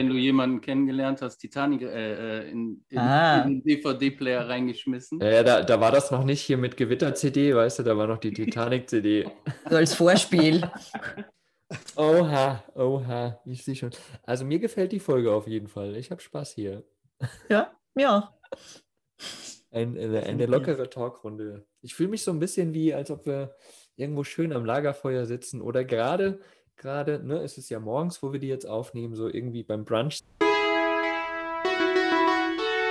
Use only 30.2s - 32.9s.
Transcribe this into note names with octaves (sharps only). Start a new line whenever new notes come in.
E4 G#4
E4
F#4
E4
F#4
E4
F#4
F#4 A4